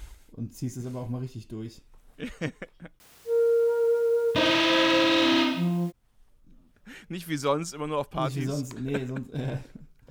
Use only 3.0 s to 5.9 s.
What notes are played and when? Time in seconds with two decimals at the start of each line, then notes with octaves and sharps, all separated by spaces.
3.26 A#4
4.36 D#4 E4 C5
5.21 C4
5.55 F3